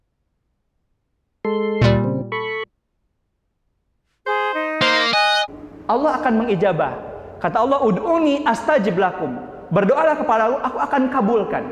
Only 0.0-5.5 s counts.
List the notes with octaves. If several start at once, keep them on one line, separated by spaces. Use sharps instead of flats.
G#3 A4 C6
D2 A#2 G3
C#3 C4
A4 B5 C#6
G#4 C5
D#4
A#3 C5
D#5 G#5 F#6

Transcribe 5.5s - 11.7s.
Allah akan mengijabah. Kata Allah, "Ud'uni astajib lakum." Berdoalah kepada Allah, aku akan kabulkan.